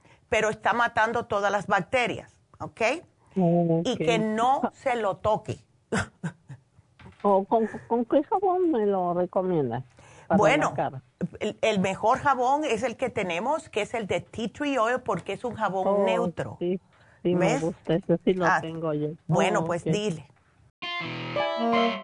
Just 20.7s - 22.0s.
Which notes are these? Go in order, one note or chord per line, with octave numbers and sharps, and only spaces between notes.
F4
B2 E3
E4 D5 G#5
A#3
G3 C#5 E5 F5 C6